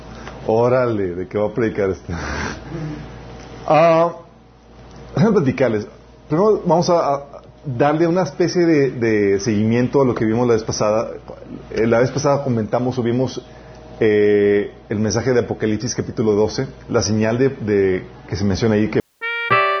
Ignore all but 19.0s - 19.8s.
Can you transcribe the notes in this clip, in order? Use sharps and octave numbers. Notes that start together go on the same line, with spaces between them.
A#4
G4 C#5 D5 E5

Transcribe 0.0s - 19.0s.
Órale, ¿de qué va a predicar este? ah, déjame platicarles. Primero vamos a, darle una especie de, seguimiento a lo que vimos la vez pasada. Eh, la vez pasada comentamos, subimos eh, el mensaje de Apocalipsis capítulo 12, la señal de, que se menciona ahí que